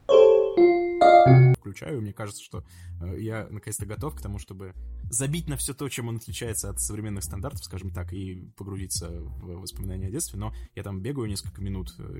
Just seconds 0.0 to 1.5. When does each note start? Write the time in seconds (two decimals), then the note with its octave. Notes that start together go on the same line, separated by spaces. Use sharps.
0.09 G4 A4 C5 C#5
0.57 F4
1.01 F4 D5 D#5 F5
1.26 C3 F#4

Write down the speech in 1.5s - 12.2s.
включаю, и мне кажется, что э, я наконец-то готов к тому, чтобы забить на все то, чем он отличается от современных стандартов, скажем так, и погрузиться в воспоминания о детстве, но я там бегаю несколько минут э,